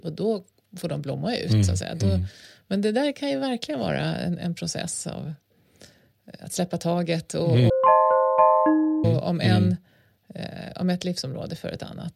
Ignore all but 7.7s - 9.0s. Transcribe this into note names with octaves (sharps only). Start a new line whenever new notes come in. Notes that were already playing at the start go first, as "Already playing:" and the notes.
Already playing: C5
D#5 A5 C6
C5
D#5 A5 C6
D#4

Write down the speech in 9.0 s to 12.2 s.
och om, en, eh, om ett livsområde för ett annat.